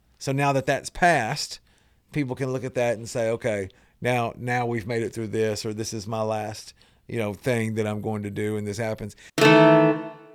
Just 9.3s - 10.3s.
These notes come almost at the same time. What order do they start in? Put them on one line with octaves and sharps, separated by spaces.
E3 A3 D#3